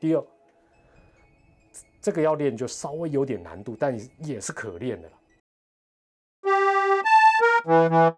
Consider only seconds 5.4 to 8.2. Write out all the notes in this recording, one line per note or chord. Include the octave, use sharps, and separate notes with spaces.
G4
A5
A#4
E3
E3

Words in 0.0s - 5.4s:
第二，这个要练就稍微有点难度，但也是可练的了。